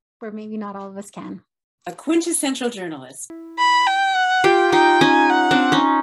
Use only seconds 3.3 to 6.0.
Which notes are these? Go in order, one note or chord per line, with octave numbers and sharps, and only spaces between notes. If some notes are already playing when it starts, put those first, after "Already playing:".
Already playing: E4
B5
G5
F#5
F4 G4 G5
D#4 F4 G5
C#4 D#4 G#5
F#5
C4 D4
C#4 D#4